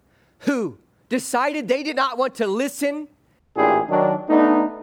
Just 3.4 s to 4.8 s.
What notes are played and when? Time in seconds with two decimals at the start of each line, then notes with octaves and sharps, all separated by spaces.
3.56 A1 A#2 D4 E4 G4 G#4
3.89 D#3 F#3 D4
4.29 A3 B3 D4 D#4